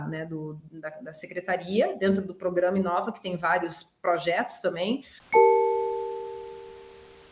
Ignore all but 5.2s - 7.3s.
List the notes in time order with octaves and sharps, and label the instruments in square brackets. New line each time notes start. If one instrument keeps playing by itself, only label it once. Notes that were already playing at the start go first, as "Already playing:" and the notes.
[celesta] G4 A#4 A5 C#7